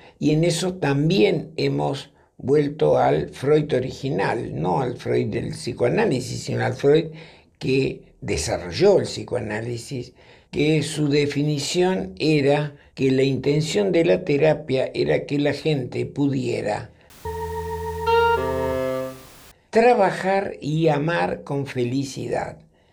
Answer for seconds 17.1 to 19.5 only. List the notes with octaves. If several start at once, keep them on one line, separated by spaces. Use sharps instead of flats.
E2 A4 A#5
A#4
C3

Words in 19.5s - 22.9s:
trabajar y amar con felicidad.